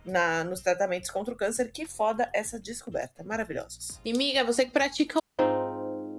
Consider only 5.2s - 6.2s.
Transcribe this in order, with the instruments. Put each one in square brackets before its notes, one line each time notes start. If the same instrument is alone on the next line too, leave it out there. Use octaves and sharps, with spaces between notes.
[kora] G#2 C4 D#4 F4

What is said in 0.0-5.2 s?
na, nos tratamentos contra o câncer. Que foda essa descoberta. Maravilhosos. E miga, você que pratica